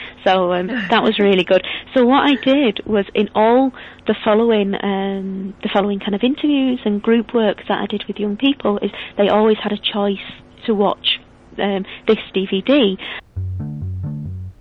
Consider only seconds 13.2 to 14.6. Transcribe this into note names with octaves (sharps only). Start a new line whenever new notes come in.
F#2
D3 A3
F#2
D3 A3
F#2